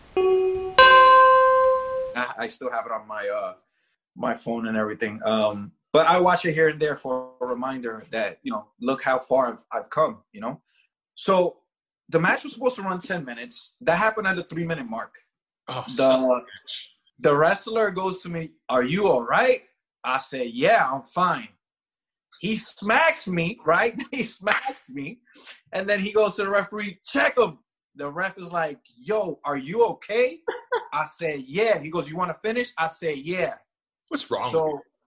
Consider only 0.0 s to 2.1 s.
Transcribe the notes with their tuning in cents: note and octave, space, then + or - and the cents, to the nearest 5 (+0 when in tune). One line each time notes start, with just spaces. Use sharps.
F#4 +20
C5 -10